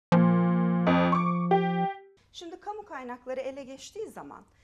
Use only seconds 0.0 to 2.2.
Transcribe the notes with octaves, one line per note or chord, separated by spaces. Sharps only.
A#2 F3
F2
C#6 D6
G4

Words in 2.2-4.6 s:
Şimdi kamu kaynakları ele geçtiği zaman